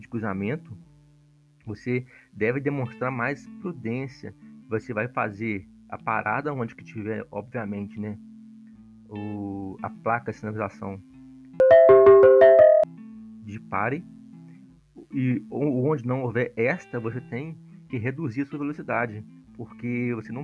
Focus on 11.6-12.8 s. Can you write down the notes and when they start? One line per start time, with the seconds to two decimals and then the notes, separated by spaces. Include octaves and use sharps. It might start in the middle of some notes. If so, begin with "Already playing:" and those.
Already playing: C5
11.71 E5
11.89 G4
12.07 G4
12.23 C5
12.41 E5
12.59 D#5